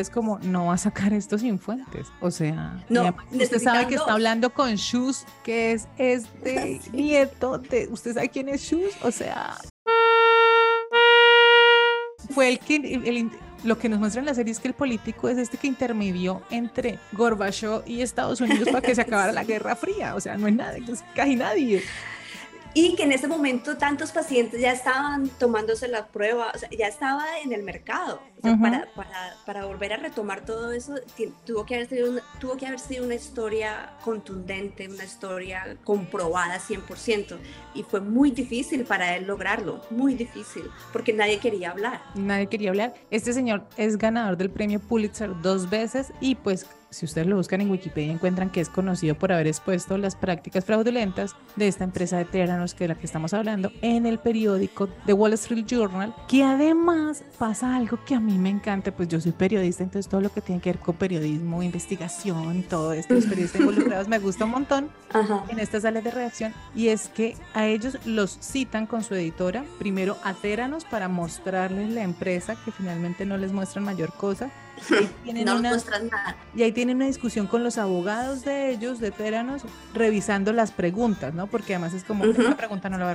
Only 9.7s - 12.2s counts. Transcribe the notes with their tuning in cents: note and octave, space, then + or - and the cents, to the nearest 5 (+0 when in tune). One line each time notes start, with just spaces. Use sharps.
A#4 -30
A#4 +25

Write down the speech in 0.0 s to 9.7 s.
es como, no va a sacar esto sin fuentes. O sea, No, usted sabe que está hablando con Shus, que es este nieto de, ¿usted sabe quién es Shus? O sea,